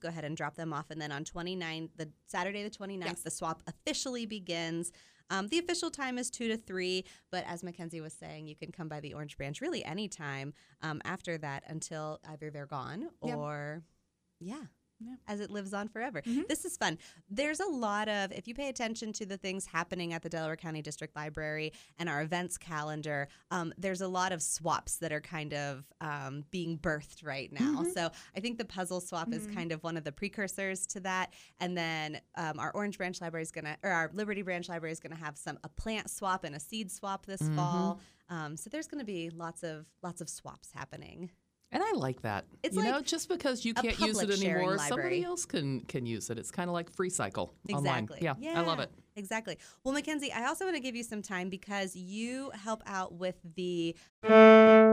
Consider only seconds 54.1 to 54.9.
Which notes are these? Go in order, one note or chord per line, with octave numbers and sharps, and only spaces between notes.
A3